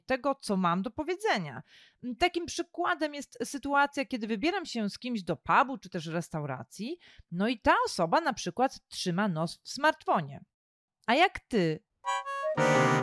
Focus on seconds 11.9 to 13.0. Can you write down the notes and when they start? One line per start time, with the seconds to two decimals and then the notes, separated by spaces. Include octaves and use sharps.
12.07 C#5 G5 B5
12.24 C#5
12.43 D#5
12.57 D3 D#3 A#3 B3 G4 C5 D5
12.75 C3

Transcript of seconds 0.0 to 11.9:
tego, co mam do powiedzenia. Takim przykładem jest sytuacja, kiedy wybieram się z kimś do pubu czy też restauracji, no i ta osoba na przykład trzyma nos w smartfonie. A jak ty